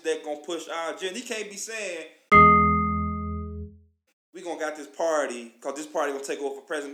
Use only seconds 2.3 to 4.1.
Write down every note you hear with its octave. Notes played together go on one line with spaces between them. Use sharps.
E2 G#3 D#6 C7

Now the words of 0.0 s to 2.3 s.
that gonna push our agenda. He can't be saying